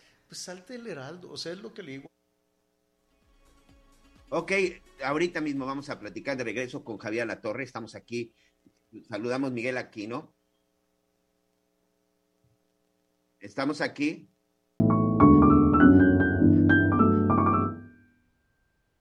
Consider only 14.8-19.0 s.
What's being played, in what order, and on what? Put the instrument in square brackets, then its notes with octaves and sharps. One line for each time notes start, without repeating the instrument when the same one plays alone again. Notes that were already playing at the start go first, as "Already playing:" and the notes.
Already playing: [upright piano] B1 A2 E3
C#6
E1 D2 D3 C#6
D6
E6
E6
G1 F#2 D3 F#3 C#4 F#6
G6
G6
G1 G2 E3
G6
D6
G2 F#3 A3 E6
D6
C#6
D6
E6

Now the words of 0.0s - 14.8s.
pues salte el heraldo, o sea, es lo que le digo. Ok, ahorita mismo vamos a platicar de regreso con Javier La Torre. Estamos aquí, saludamos Miguel Aquino. Estamos aquí,